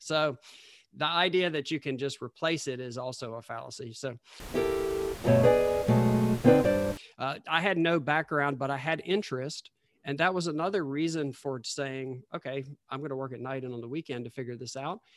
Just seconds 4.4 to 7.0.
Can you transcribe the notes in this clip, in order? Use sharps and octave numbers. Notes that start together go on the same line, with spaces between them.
E4 G4 A4 A#4
D2 G2 B2 A3 C#5 A5
G#4 B4 D5 D#5 G#5
B2 F#3 G#3 A3
D3 B3 C4 D#4 B4 D5
G2 G3 C5 D5